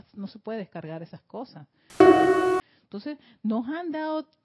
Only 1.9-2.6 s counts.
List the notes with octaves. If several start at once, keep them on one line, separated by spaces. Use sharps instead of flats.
F#4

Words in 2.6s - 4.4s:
Entonces nos han dado